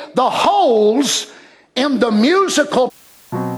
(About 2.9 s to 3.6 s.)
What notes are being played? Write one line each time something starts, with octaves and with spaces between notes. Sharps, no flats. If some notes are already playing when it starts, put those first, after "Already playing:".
B2 F#3 C4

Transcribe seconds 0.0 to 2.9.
the holes in the musical